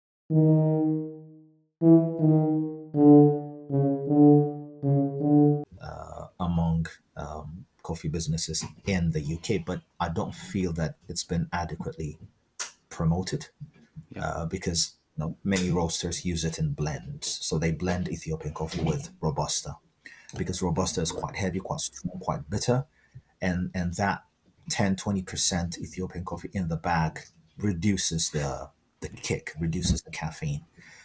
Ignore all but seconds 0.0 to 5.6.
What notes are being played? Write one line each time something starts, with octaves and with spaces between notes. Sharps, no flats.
D#3
E3
D#3
D3
C#3
D3
C#3
D3